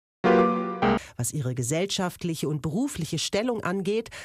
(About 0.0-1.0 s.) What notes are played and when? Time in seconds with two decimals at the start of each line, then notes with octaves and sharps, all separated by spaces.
0.24 F#3 A#3 F4 G4 B4
0.39 D6
0.82 C2 G#3 A#3 G5